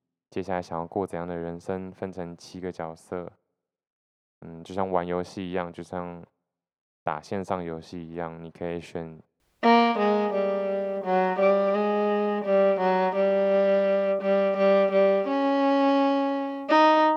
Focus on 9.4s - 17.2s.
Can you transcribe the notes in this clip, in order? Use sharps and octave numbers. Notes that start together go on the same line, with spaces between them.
A#3
G#3
G3
F#3
G3
G#3
G3
F#3
G3
G3
G3
G3
C#4
D#4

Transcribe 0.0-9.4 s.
接下来想要过怎样的人生分成七个角色，嗯，就像玩游戏一样，就像打线上游戏一样，你可以选